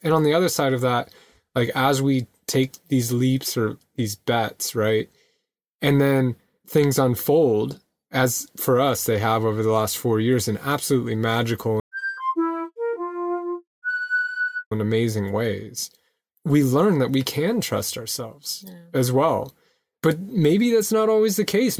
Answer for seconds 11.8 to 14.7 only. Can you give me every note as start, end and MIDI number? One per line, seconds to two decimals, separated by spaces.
11.94 12.19 91
12.19 12.30 84
12.36 12.64 64
12.78 12.95 70
12.97 13.53 65
13.84 14.57 90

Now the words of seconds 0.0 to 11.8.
And on the other side of that, like, as we take these leaps or these bets, right? And then things unfold as for us, they have over the last four years in absolutely magical